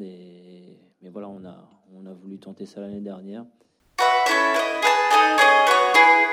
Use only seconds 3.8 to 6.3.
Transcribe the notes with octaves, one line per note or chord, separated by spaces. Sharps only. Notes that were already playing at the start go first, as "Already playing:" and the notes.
F#4 B4 E5
C#4 E4 A4 E5
E4 B4 D#5
G#4 B4 F#5 A5
D#4 A4 D#5 G#5
C#4 G#4 B4 D#5
B3 F#4 C#5
E4 G#4 B4